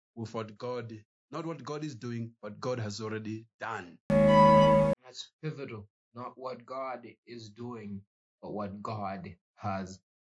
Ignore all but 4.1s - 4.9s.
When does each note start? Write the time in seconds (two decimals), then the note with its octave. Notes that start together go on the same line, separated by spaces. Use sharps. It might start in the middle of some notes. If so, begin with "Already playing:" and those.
Already playing: D#2 D#3 G#3 C#4
4.27 B5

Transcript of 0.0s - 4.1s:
with what God, not what God is doing, but God has already done.